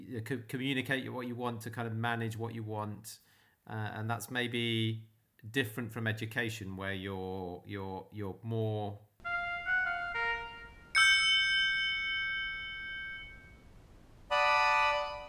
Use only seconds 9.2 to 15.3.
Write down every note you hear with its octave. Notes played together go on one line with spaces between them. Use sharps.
F5
F#5
F5
A#4
E6 G6 C#7
D5 F#5 A5 B5 D#6